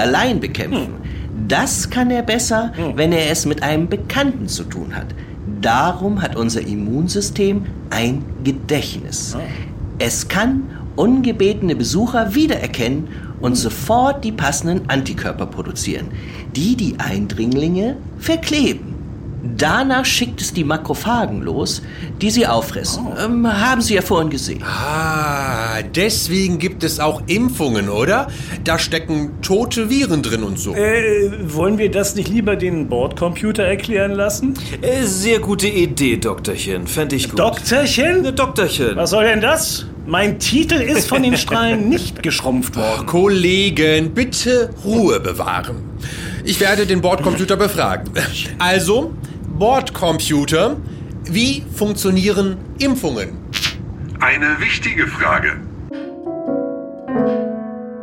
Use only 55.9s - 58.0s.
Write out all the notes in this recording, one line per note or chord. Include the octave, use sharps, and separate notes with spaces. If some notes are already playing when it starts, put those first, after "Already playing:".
Already playing: C#4 D#4
D#4 F4
E4 F#4
B3 C#4
C4
A3 B3